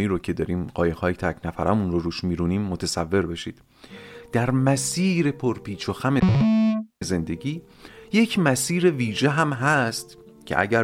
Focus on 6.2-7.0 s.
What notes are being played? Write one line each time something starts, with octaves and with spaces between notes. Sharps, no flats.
F#3
A2
C#3
A3